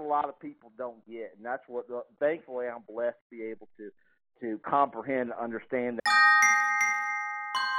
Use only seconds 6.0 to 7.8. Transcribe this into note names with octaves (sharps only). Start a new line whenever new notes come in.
G#5 D#6 G6 A#6
C7
C7
C6 G6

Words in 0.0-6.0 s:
a lot of people don't get, and that's what uh, thankfully I'm blessed to be able to to comprehend and understand